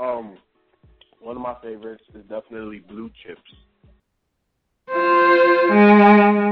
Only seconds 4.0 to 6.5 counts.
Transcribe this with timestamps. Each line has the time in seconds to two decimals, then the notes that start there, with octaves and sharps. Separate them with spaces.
4.92 F4 C5
5.72 G#3